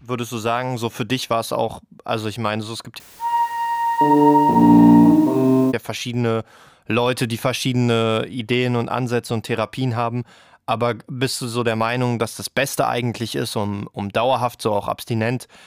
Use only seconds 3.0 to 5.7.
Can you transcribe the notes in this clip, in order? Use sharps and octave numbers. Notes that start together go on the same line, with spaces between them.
A#5
D3
A#1
D#3
C3